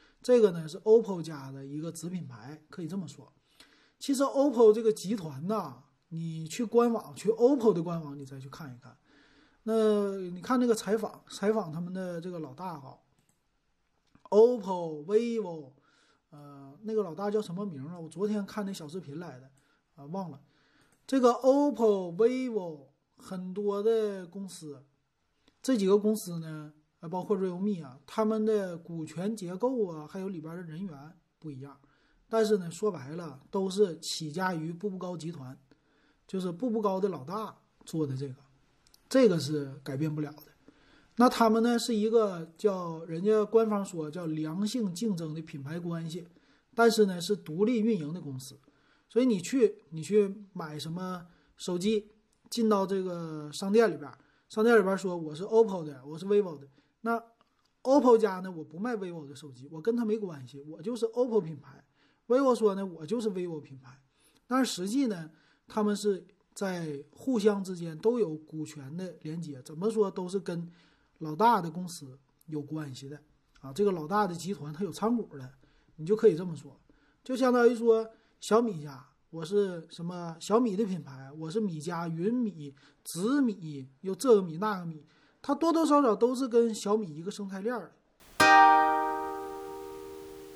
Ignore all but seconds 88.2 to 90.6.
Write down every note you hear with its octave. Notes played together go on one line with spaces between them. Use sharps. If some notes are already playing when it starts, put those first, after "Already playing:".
D#4 G4 A#4 D#5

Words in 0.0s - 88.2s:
这个呢是 OPPO 家的一个子品牌，可以这么说。其实 OPPO 这个集团呐，你去官网，去 OPPO 的官网，你再去看一看。那你看那个采访，采访他们的这个老大哈，OPPO、vivo，呃，那个老大叫什么名啊？我昨天看那小视频来的，啊，忘了。这个 OPPO、vivo 很多的公司，这几个公司呢？啊，包括 realme 啊，他们的股权结构啊，还有里边的人员不一样，但是呢，说白了都是起家于步步高集团，就是步步高的老大做的这个，这个是改变不了的。那他们呢是一个叫人家官方说叫良性竞争的品牌关系，但是呢是独立运营的公司，所以你去你去买什么手机，进到这个商店里边，商店里边说我是 OPPO 的，我是 vivo 的。那，OPPO 家呢？我不卖 vivo 的手机，我跟他没关系，我就是 OPPO 品牌。vivo 说呢，我就是 vivo 品牌。但是实际呢，他们是在互相之间都有股权的连接，怎么说都是跟老大的公司有关系的啊。这个老大的集团它有参股的，你就可以这么说，就相当于说小米家，我是什么小米的品牌，我是米家、云米、紫米，又这个米那个米。它多多少少都是跟小米一个生态链儿，